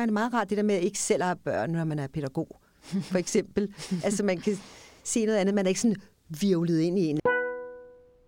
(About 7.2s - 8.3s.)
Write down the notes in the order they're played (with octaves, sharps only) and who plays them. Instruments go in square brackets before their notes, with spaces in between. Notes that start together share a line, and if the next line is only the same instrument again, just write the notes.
[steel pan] B4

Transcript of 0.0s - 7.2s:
er det meget rart, det der med at ikke selv have børn, når man er pædagog, for eksempel. altså man kan se noget andet, man er ikke sådan virvlet ind i en